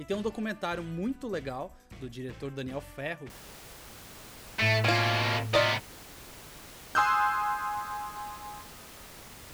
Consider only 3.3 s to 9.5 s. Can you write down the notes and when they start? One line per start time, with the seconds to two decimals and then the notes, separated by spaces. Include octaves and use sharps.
4.59 A2 A3 C#7
4.84 B2 A#3 C#4 F4
5.54 C3 B3 F4 D5 D#5
6.95 G#5 C6 D#6 E6 F#6 G6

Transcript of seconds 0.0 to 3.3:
tem um documentário muito legal do diretor Daniel Ferro